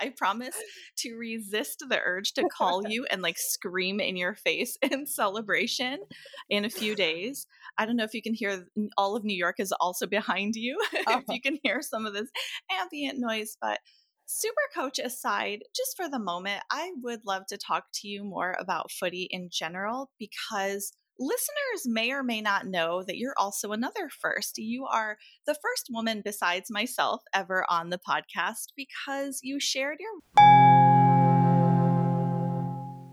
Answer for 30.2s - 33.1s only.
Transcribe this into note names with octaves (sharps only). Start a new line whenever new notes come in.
C3 F3 G#5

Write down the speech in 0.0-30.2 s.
I promise to resist the urge to call you and like scream in your face in celebration in a few days. I don't know if you can hear all of New York is also behind you. Uh-huh. if you can hear some of this ambient noise, but Super coach aside, just for the moment, I would love to talk to you more about footy in general because listeners may or may not know that you're also another first. You are the first woman besides myself ever on the podcast because you shared your